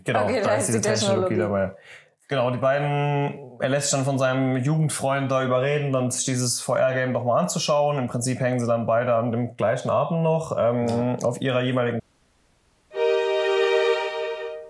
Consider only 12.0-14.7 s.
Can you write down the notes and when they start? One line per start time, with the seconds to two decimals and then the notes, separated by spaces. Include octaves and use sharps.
12.95 G4 A#4 D#5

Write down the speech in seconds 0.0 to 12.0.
Genau, okay, da, da ist, die Technologie, Technologie dabei. Genau, die beiden, er lässt sich dann von seinem Jugendfreund da überreden, dann sich dieses VR-Game doch mal anzuschauen. Im Prinzip hängen sie dann beide an dem gleichen Abend noch ähm, auf ihrer jeweiligen